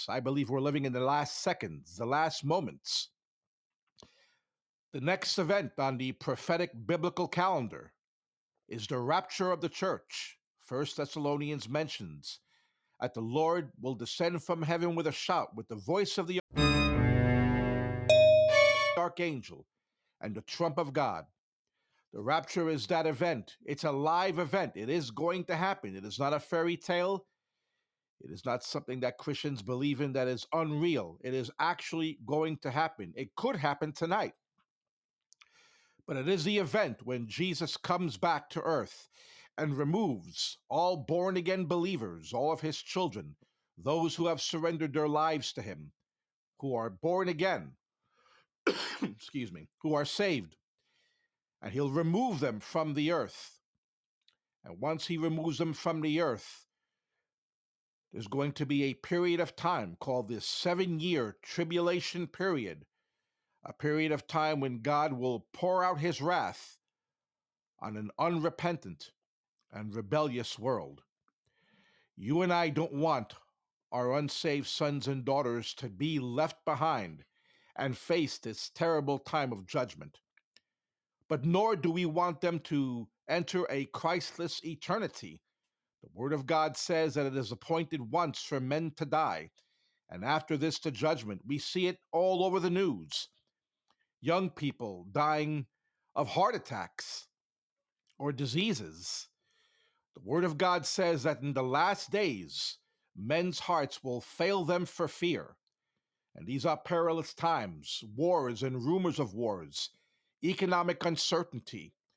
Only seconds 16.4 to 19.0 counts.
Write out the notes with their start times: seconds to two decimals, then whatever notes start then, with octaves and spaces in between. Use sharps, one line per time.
16.55 C#2 D3 D#6
16.91 G1 B2
18.09 D#5
18.50 D5 C#6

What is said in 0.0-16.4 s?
I believe we're living in the last seconds, the last moments. The next event on the prophetic biblical calendar is the rapture of the church. First Thessalonians mentions that the Lord will descend from heaven with a shout, with the voice of the